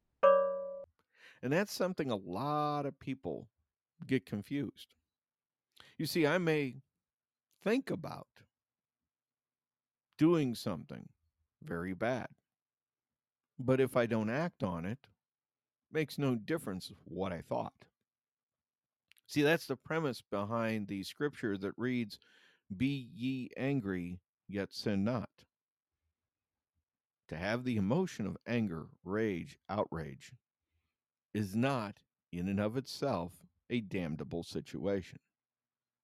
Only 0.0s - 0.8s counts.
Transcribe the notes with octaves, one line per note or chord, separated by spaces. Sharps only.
A#4 C#5 D5 B5 D6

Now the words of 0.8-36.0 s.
And that's something a lot of people get confused. You see, I may think about doing something very bad, but if I don't act on it, makes no difference what I thought. See, that's the premise behind the scripture that reads, Be ye angry, yet sin not. To have the emotion of anger, rage, outrage is not, in and of itself, a damnable situation.